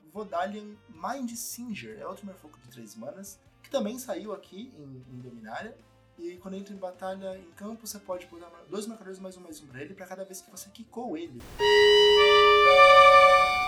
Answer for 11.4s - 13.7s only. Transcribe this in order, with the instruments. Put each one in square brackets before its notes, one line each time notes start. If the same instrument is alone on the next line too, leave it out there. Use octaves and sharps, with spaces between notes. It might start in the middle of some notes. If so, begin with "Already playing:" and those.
[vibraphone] G#4 [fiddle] A#5 B5
[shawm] D5
[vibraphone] C#5 [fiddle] F#5 D6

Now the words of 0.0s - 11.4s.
Vodalian Mind Singer, é outro Merfolk de 3 manas, que também saiu aqui em, em Dominária. E quando entra em batalha em campo, você pode botar dois marcadores mais um mais um pra ele, pra cada vez que você quicou ele.